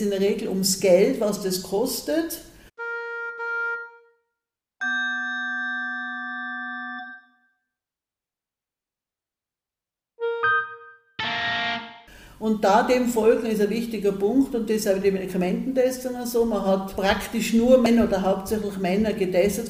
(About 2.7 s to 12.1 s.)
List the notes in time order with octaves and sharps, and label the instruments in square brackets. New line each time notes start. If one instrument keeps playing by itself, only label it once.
[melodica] A#4
A#4
[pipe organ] B3 D6 A6 [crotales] G6
[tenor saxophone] A#4
[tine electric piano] D#6 G6
[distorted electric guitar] A#3 A4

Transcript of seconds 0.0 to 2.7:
in der Regel ums Geld, was das kostet.